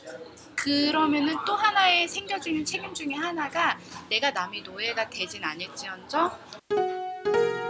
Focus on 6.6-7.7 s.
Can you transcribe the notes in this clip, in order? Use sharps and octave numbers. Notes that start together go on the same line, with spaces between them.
G#4
F#4
G#4
A#4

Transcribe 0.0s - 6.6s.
그러면은 또 하나의 생겨지는 책임 중에 하나가 내가 남의 노예가 되진 않을지언정